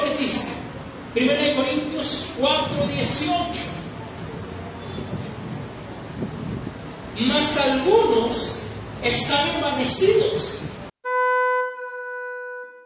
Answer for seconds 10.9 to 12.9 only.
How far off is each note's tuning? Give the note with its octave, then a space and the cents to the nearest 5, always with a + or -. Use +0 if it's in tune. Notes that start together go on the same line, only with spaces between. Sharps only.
B4 +30
B4 +5